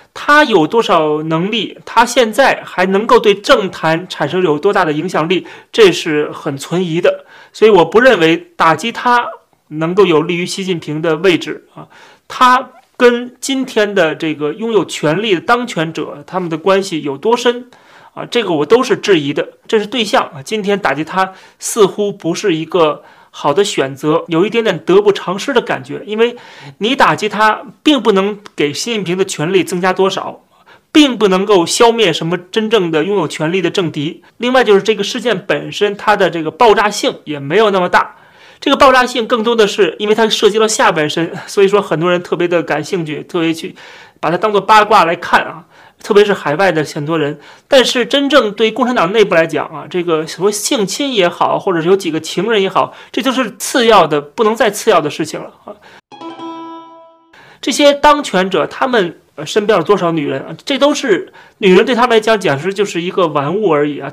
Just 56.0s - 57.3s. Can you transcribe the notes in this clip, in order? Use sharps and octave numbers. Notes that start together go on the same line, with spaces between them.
G#5
E4
G5
E4